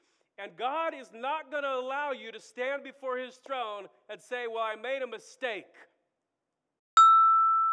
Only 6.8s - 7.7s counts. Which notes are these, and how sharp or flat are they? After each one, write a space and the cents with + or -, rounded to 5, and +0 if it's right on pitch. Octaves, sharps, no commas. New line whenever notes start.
E6 +10